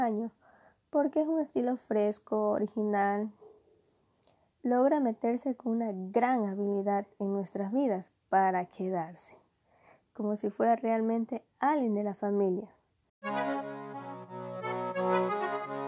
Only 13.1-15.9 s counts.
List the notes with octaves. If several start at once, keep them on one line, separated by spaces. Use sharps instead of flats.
C#3 G#3 C#5
B4
C#4
C#3 G#3
B2 F#3 C#4
B2 F#3
B2 F#3 A4
B2 F#3 C#5
B4
C#3 G#3 G#4
F#4
G#4
C#3 G#3